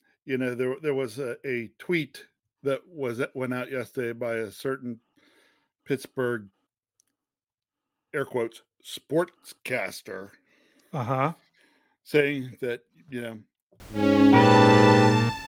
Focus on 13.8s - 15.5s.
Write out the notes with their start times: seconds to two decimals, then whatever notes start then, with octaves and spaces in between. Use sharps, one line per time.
13.92 G#2 C#4
14.33 G2 A#2 G4 B4 A5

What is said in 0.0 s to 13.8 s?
you know, there there was a, a tweet that was that went out yesterday by a certain Pittsburgh air quotes sportscaster. Uh-huh. Saying that, you know,